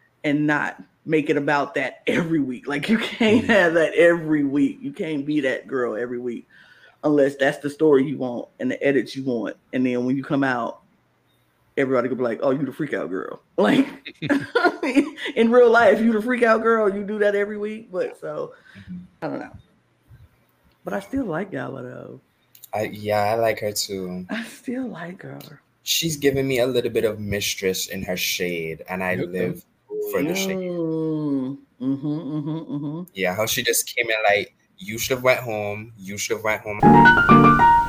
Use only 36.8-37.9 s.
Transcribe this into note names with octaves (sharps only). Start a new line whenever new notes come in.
D3 F#3 A#3 G#5
A#5
F#6
F6
D3 F#3 A#3 D6
D6
A#5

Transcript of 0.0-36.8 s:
and not make it about that every week. Like you can't mm-hmm. have that every week. You can't be that girl every week unless that's the story you want and the edits you want. And then when you come out, everybody could be like, "Oh, you the freak out girl." Like in real life, you the freak out girl. You do that every week. But so mm-hmm. I don't know. But I still like Gala though. I, yeah, I like her too. I still like her. She's giving me a little bit of mistress in her shade, and I Okay. live for the shade. Mm, mm-hmm, mm-hmm, mm-hmm. Yeah, how she just came in like, you should have went home. You should have went home.